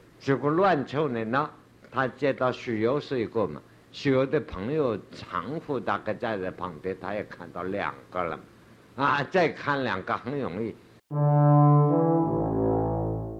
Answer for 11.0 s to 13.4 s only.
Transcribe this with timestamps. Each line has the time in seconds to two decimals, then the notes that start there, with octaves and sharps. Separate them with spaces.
11.12 D3
11.88 E3
12.24 A1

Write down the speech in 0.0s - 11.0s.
结果乱凑呢？那他见到许攸是一个嘛？许攸的朋友常福大概站在旁边，他也看到两个了，啊，再看两个很容易。